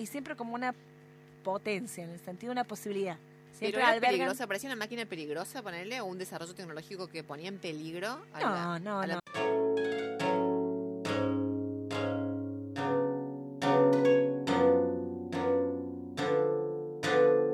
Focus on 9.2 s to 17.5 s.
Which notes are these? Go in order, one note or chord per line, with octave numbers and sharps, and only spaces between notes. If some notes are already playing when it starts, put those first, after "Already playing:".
D5
A2 F#3 A3 C#4 C#5
G#5
F#5
F5
F#5
A2 F#3 A3 C#4
G#2 G#3 C#4
G#2 G#3 C#4 F5
C#3 F#3 B3 D4
C#3 F#3 B3 D4
B4
C#5
F#2 F3 B3 D4
F#2 F3 B3 D4
D3 F3 B3 D4
D3 F3 B3 D4 B4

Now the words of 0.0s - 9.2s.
y siempre como una potencia, en el sentido de una posibilidad. Pero Siempre era albergan- peligrosa, parecía una máquina peligrosa ponerle o un desarrollo tecnológico que ponía en peligro a, No, la, no, a la no.